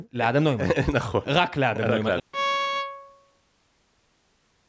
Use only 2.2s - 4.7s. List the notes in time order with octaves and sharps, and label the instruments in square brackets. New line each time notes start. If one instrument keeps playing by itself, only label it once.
[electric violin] C#5